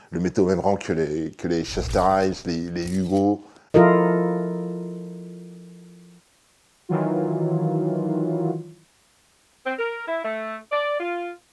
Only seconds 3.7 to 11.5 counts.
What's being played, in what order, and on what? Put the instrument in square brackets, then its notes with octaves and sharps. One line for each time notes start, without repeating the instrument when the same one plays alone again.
[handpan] F3 E4 F4 A4 A#4 D#5
[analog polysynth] D#3 E3 F#3 F4
[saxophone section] C4
A#4
E4
A3
D5
F4